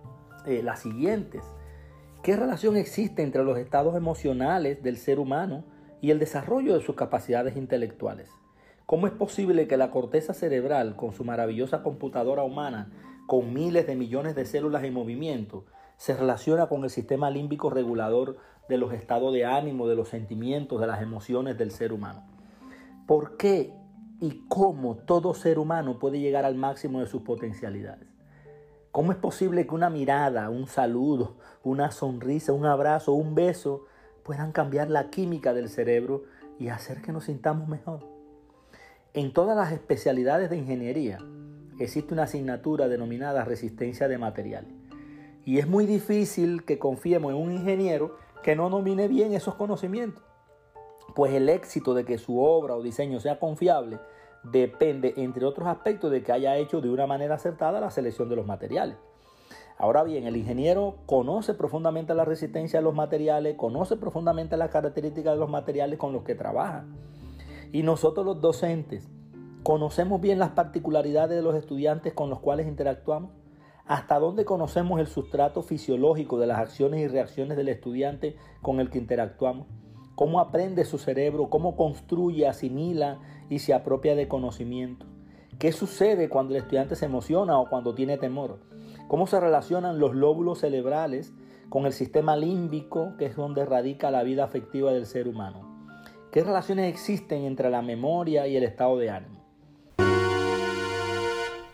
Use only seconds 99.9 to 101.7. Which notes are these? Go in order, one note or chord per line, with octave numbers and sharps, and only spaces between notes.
G2 F4 F#4 A#4 F#5 F#6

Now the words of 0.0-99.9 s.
eh, las siguientes. ¿Qué relación existe entre los estados emocionales del ser humano y el desarrollo de sus capacidades intelectuales? ¿Cómo es posible que la corteza cerebral, con su maravillosa computadora humana, con miles de millones de células en movimiento, se relaciona con el sistema límbico regulador de los estados de ánimo, de los sentimientos, de las emociones del ser humano. ¿Por qué y cómo todo ser humano puede llegar al máximo de sus potencialidades? ¿Cómo es posible que una mirada, un saludo, una sonrisa, un abrazo, un beso puedan cambiar la química del cerebro y hacer que nos sintamos mejor? En todas las especialidades de ingeniería existe una asignatura denominada resistencia de materiales. Y es muy difícil que confiemos en un ingeniero que no domine bien esos conocimientos. Pues el éxito de que su obra o diseño sea confiable depende, entre otros aspectos, de que haya hecho de una manera acertada la selección de los materiales. Ahora bien, el ingeniero conoce profundamente la resistencia de los materiales, conoce profundamente las características de los materiales con los que trabaja. Y nosotros los docentes, ¿conocemos bien las particularidades de los estudiantes con los cuales interactuamos? ¿Hasta dónde conocemos el sustrato fisiológico de las acciones y reacciones del estudiante con el que interactuamos? cómo aprende su cerebro, cómo construye, asimila y se apropia de conocimiento. ¿Qué sucede cuando el estudiante se emociona o cuando tiene temor? ¿Cómo se relacionan los lóbulos cerebrales con el sistema límbico, que es donde radica la vida afectiva del ser humano? ¿Qué relaciones existen entre la memoria y el estado de ánimo?